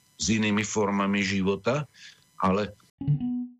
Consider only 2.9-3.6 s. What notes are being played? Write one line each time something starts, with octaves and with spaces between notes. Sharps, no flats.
C#4
D3
C4
B3